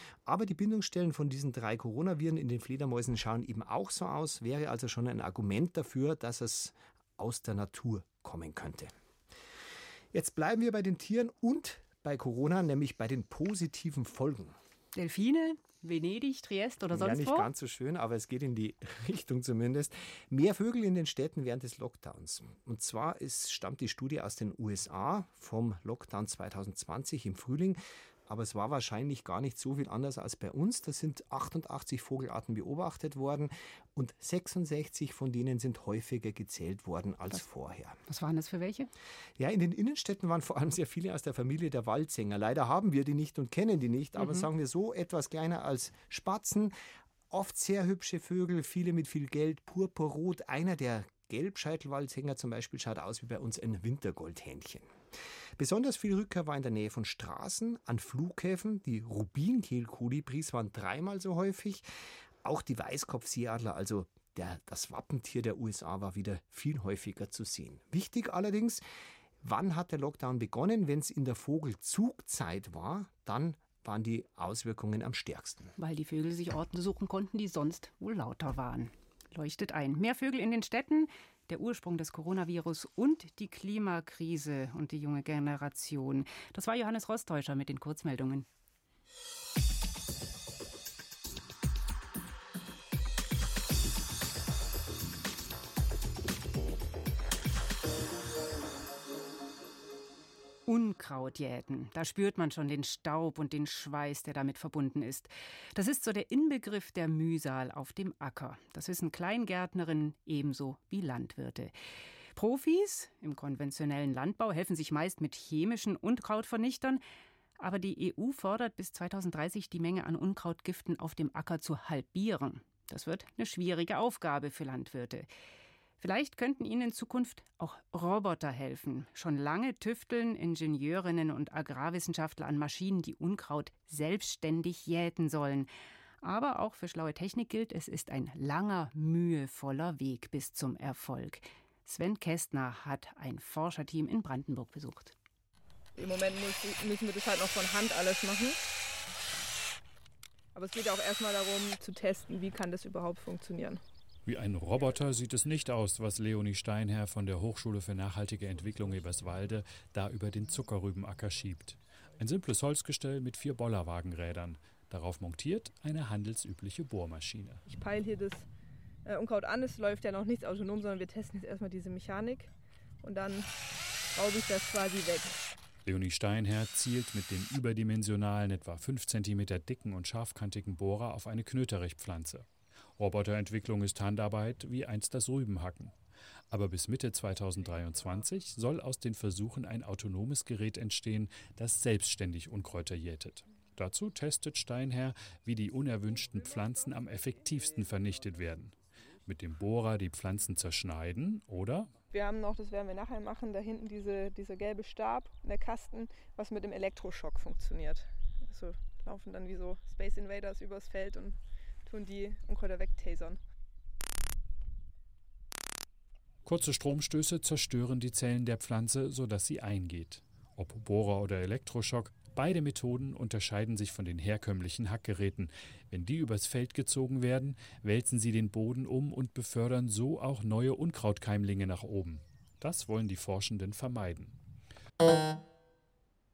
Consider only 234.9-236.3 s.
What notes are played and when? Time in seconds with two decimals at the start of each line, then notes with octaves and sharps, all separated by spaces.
235.00 E3
235.08 D#3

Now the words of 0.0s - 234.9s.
Aber die Bindungsstellen von diesen drei Coronaviren in den Fledermäusen schauen eben auch so aus, wäre also schon ein Argument dafür, dass es aus der Natur kommen könnte. Jetzt bleiben wir bei den Tieren und bei Corona, nämlich bei den positiven Folgen. Delfine, Venedig, Triest oder sonst wo? Ja, nicht wo? ganz so schön, aber es geht in die Richtung zumindest. Mehr Vögel in den Städten während des Lockdowns. Und zwar ist, stammt die Studie aus den USA vom Lockdown 2020 im Frühling. Aber es war wahrscheinlich gar nicht so viel anders als bei uns. Da sind 88 Vogelarten beobachtet worden und 66 von denen sind häufiger gezählt worden als was, vorher. Was waren das für welche? Ja, in den Innenstädten waren vor allem sehr viele aus der Familie der Waldsänger. Leider haben wir die nicht und kennen die nicht, aber mhm. sagen wir so, etwas kleiner als Spatzen. Oft sehr hübsche Vögel, viele mit viel Geld, purpurrot. Einer der Gelbscheitelwaldsänger zum Beispiel schaut aus wie bei uns ein Wintergoldhähnchen. Besonders viel Rückkehr war in der Nähe von Straßen, an Flughäfen. Die Rubinkehlkolibris waren dreimal so häufig. Auch die Weißkopfseeadler, also der, das Wappentier der USA, war wieder viel häufiger zu sehen. Wichtig allerdings, wann hat der Lockdown begonnen? Wenn es in der Vogelzugzeit war, dann waren die Auswirkungen am stärksten. Weil die Vögel sich Orte suchen konnten, die sonst wohl lauter waren. Leuchtet ein. Mehr Vögel in den Städten, der Ursprung des Coronavirus und die Klimakrise und die junge Generation. Das war Johannes Rostäuscher mit den Kurzmeldungen. Unkraut jäten. Da spürt man schon den Staub und den Schweiß, der damit verbunden ist. Das ist so der Inbegriff der Mühsal auf dem Acker. Das wissen Kleingärtnerinnen ebenso wie Landwirte. Profis im konventionellen Landbau helfen sich meist mit chemischen Unkrautvernichtern. Aber die EU fordert bis 2030 die Menge an Unkrautgiften auf dem Acker zu halbieren. Das wird eine schwierige Aufgabe für Landwirte. Vielleicht könnten Ihnen in Zukunft auch Roboter helfen. Schon lange tüfteln Ingenieurinnen und Agrarwissenschaftler an Maschinen, die Unkraut selbstständig jäten sollen. Aber auch für schlaue Technik gilt, es ist ein langer, mühevoller Weg bis zum Erfolg. Sven Kästner hat ein Forscherteam in Brandenburg besucht. Im Moment müssen wir das halt noch von Hand alles machen. Aber es geht auch erstmal darum zu testen, wie kann das überhaupt funktionieren. Wie ein Roboter sieht es nicht aus, was Leonie Steinherr von der Hochschule für nachhaltige Entwicklung Eberswalde da über den Zuckerrübenacker schiebt. Ein simples Holzgestell mit vier Bollerwagenrädern. Darauf montiert eine handelsübliche Bohrmaschine. Ich peile hier das äh, Unkraut an. Es läuft ja noch nichts autonom, sondern wir testen jetzt erstmal diese Mechanik. Und dann schraube ich das quasi weg. Leonie Steinherr zielt mit dem überdimensionalen, etwa 5 cm dicken und scharfkantigen Bohrer auf eine Knöterichpflanze. Roboterentwicklung ist Handarbeit wie einst das Rübenhacken. Aber bis Mitte 2023 soll aus den Versuchen ein autonomes Gerät entstehen, das selbstständig Unkräuter jätet. Dazu testet Steinherr, wie die unerwünschten Pflanzen am effektivsten vernichtet werden. Mit dem Bohrer die Pflanzen zerschneiden oder wir haben noch, das werden wir nachher machen, da hinten diese, dieser gelbe Stab, der Kasten, was mit dem Elektroschock funktioniert. Also laufen dann wie so Space Invaders übers Feld und tun die Unkräuter wegtasern. Kurze Stromstöße zerstören die Zellen der Pflanze, sodass sie eingeht. Ob Bohrer oder Elektroschock, beide Methoden unterscheiden sich von den herkömmlichen Hackgeräten. Wenn die übers Feld gezogen werden, wälzen sie den Boden um und befördern so auch neue Unkrautkeimlinge nach oben. Das wollen die Forschenden vermeiden.